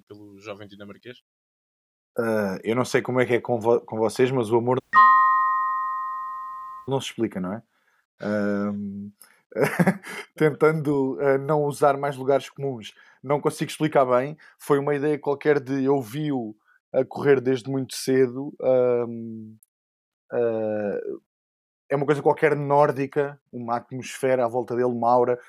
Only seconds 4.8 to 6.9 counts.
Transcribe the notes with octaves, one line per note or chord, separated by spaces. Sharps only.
C6 D#6 A#6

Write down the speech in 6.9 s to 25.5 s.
não se explica, não é? Uh, tentando uh, não usar mais lugares comuns, não consigo explicar bem. Foi uma ideia qualquer de eu vi-o a correr desde muito cedo. Uh, é uma coisa qualquer nórdica, uma atmosfera à volta dele, uma aura.